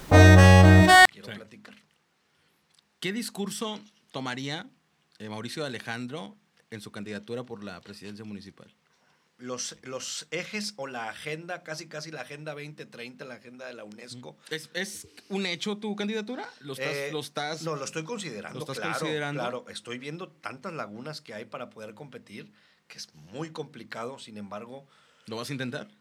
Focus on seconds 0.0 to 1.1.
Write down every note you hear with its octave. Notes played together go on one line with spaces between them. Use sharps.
F#2 D#4
C#4
D#4
F#4